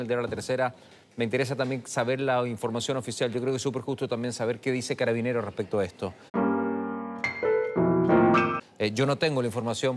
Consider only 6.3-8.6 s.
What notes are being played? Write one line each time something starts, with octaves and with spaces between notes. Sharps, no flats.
G2 A#3 C#4
C7
A4 B4
F2 B2 E3 F#3
A2 D#3 F3 A#3 C4 F4
D6 E6 G6 C#7 D#7 E7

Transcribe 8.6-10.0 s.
Eh, yo no tengo la información,